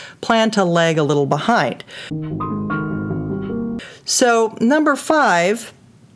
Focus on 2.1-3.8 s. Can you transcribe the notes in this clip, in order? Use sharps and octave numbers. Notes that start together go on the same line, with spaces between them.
D#3
G#1
C6 D#6
G#2
D#3 C#6 F6
G#1
G#1
G3
A#3